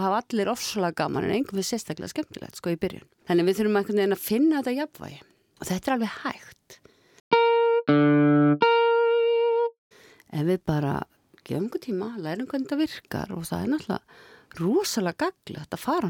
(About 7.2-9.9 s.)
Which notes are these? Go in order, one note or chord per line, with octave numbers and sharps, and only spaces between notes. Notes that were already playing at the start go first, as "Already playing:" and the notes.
A#4
D3
A#4